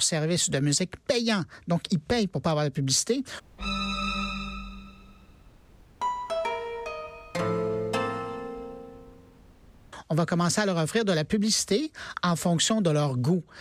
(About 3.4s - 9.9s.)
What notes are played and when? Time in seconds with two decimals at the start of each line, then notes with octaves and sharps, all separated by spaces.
3.60 G1 G3 D#6 E6
6.01 B5
6.30 E5
6.45 A#4
6.86 D#5
7.35 A2 F3
7.93 A#3 C4 A5